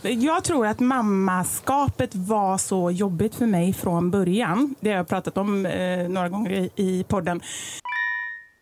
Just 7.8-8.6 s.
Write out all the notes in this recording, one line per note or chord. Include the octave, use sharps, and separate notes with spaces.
B5 A6 A#6 D7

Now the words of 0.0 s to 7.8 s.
Jag tror att mammaskapet var så jobbigt för mig från början. Det har jag pratat om eh, några gånger i, i podden.